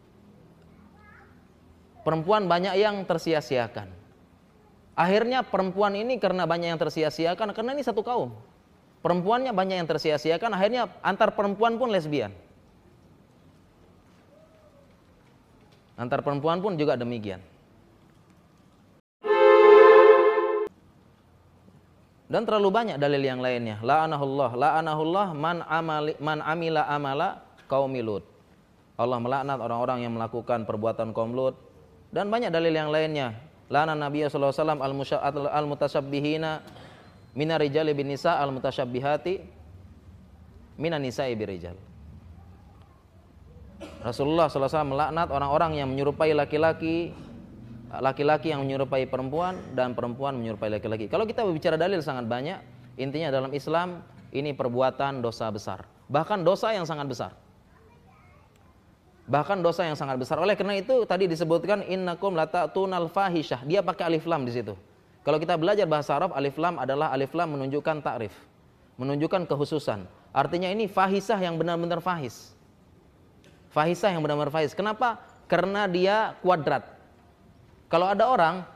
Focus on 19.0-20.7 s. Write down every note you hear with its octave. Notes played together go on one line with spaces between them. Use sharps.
F4 G#4 A4 C5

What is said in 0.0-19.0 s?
perempuan banyak yang tersia-siakan. Akhirnya perempuan ini karena banyak yang tersia-siakan karena ini satu kaum. Perempuannya banyak yang tersia-siakan, akhirnya antar perempuan pun lesbian. Antar perempuan pun juga demikian.